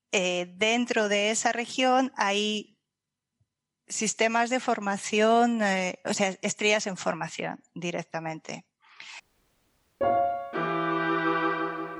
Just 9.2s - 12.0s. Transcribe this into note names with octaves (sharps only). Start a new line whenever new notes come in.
C#5 F5
E3 G4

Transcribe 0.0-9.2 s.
eh, dentro de esa región hay sistemas de formación, eh, o sea, estrellas en formación directamente.